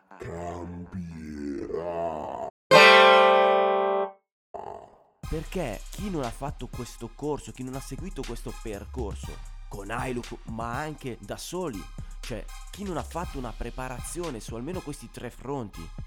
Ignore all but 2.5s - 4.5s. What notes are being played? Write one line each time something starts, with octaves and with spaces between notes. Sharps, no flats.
G3 A3 C5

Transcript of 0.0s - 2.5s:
Cambierà.